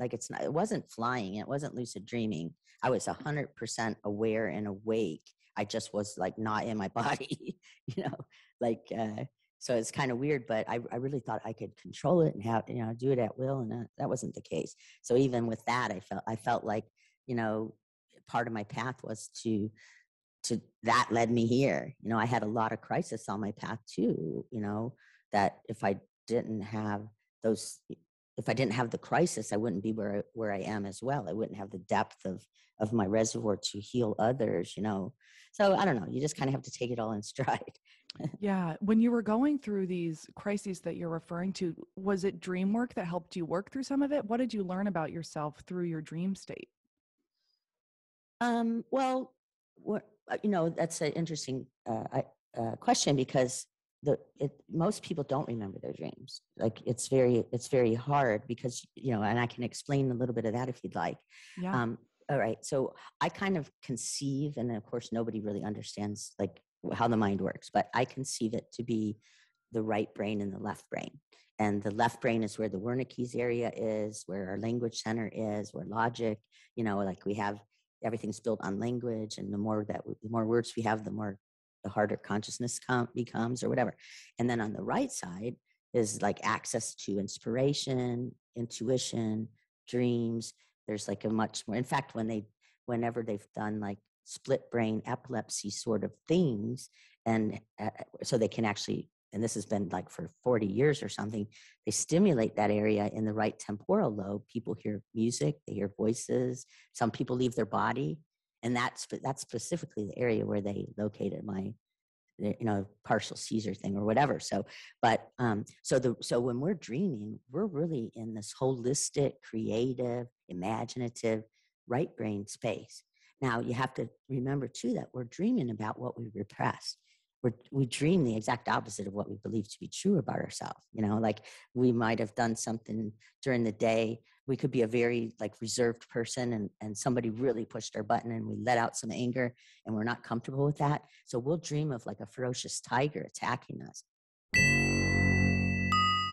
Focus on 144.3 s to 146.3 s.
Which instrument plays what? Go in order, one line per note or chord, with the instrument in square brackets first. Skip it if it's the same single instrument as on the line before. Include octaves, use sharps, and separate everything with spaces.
[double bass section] F#1 [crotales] B6 E7
[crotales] D#6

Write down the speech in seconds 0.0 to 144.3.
Like it's not, it wasn't flying, it wasn't lucid dreaming. I was 100% aware and awake. I just was like not in my body, you know, like, uh, so it's kind of weird but I, I really thought i could control it and have you know do it at will and that, that wasn't the case. So even with that i felt i felt like you know part of my path was to to that led me here. You know i had a lot of crisis on my path too you know that if i didn't have those if I didn't have the crisis, I wouldn't be where where I am as well. I wouldn't have the depth of of my reservoir to heal others, you know. So I don't know. You just kind of have to take it all in stride. yeah. When you were going through these crises that you're referring to, was it dream work that helped you work through some of it? What did you learn about yourself through your dream state? Um. Well, what uh, you know, that's an interesting uh, uh, question because the it, most people don't remember their dreams. Like it's very it's very hard because you know and i can explain a little bit of that if you'd like. Yeah. um all right. So i kind of conceive and of course nobody really understands like how the mind works but i conceive it to be the right brain and the left brain. And the left brain is where the wernicke's area is where our language center is where logic you know like we have everything's built on language and the more that the more words we have the more the harder consciousness com- becomes or whatever and then on the right side is like access to inspiration intuition dreams there's like a much more in fact when they whenever they've done like split brain epilepsy sort of things and uh, so they can actually and this has been like for 40 years or something, they stimulate that area in the right temporal lobe. People hear music, they hear voices. Some people leave their body, and that's that's specifically the area where they located my you know partial seizure thing or whatever. So but um so the so when we're dreaming we're really in this holistic creative imaginative right brain space. Now you have to remember too that we're dreaming about what we repressed we we dream the exact opposite of what we believe to be true about ourselves you know? Like we might have done something during the day we could be a very like reserved person and and somebody really pushed our button and we let out some anger and we're not comfortable with that. So we'll dream of like a ferocious tiger attacking us